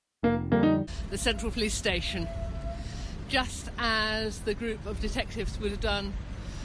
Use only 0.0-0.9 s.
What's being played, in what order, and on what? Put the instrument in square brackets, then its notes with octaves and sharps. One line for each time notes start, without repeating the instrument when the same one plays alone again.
[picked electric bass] F1 [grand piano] A#3
[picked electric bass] F2 D3 G3 [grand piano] A#3
[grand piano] D#4